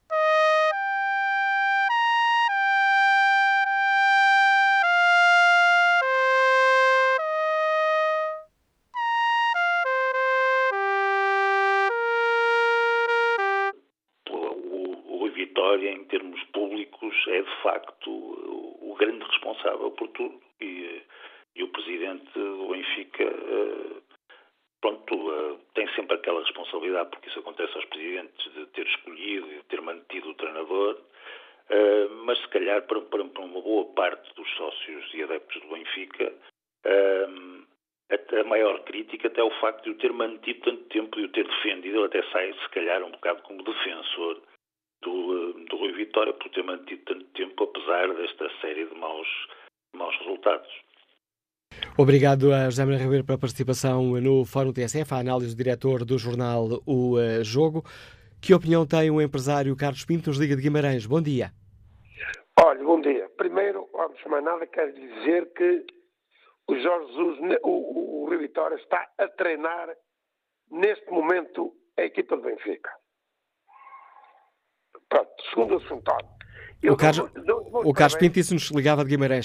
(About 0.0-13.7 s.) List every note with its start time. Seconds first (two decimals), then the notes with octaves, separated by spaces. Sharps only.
0.12 D#5
0.72 G5
1.90 A#5
2.49 G5
3.66 G5
4.83 F5
6.02 C5
7.19 D#5
8.96 A#5
9.54 F5
9.85 C5
10.14 C5
10.72 G4
11.90 A#4
13.07 A#4
13.38 G4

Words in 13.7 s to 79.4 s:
o, o Vitória, em termos públicos, é de facto o grande responsável por tudo. E, e o presidente do Benfica, eh, pronto, eh, tem sempre aquela responsabilidade, porque isso acontece aos presidentes, de ter escolhido e de ter mantido o treinador. mas se calhar para, para, uma boa parte dos sócios e adeptos do Benfica, a, maior crítica até o facto de o ter mantido tanto tempo e o ter defendido, ele até sai, se calhar, um bocado como defensor do, do Rui Vitória por ter mantido tanto tempo, apesar desta série de maus, maus resultados. Obrigado a José Maria Ribeiro pela participação no Fórum TSF, a análise do diretor do jornal O eh, Jogo. Que opinião tem o empresário Carlos Pinto, nos Liga de Guimarães? Bom dia. Olha, bom dia. Primeiro, antes de mais nada, quero dizer que o Jorge Jesus, o, o, o Rio Vitória, está a treinar neste momento a equipa do Benfica. Pronto, segundo assunto. Eu o Carlos, o Carlos Pinto disse-nos ligava de Guimarães.